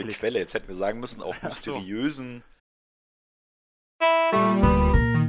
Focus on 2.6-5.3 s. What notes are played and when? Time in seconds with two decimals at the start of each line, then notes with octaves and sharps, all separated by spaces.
4.01 E4
4.33 A#2 G3 A3
4.63 D1 D2 B3
4.94 A#2 A#4
5.14 D#3